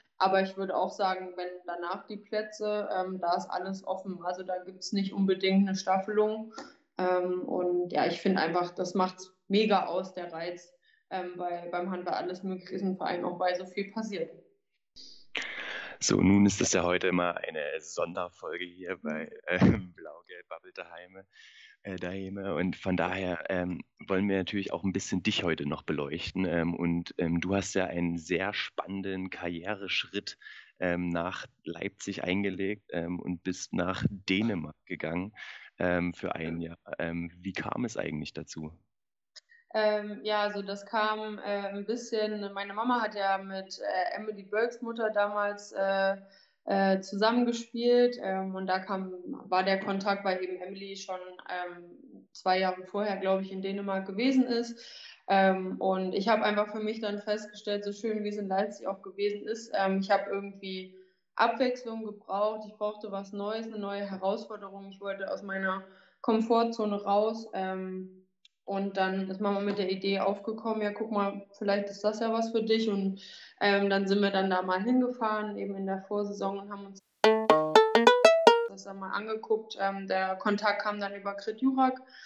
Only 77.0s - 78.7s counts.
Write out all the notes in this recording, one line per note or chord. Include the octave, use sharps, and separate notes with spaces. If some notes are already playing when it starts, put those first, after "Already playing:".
A3
D#3
A4
A#3
B4
E5
A#4